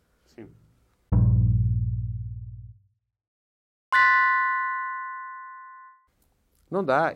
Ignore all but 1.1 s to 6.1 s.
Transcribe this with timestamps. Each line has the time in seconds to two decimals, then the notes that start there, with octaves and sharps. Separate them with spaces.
1.12 A#1 G2
3.92 C6 F#6 A6 B6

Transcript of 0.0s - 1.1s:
Sim.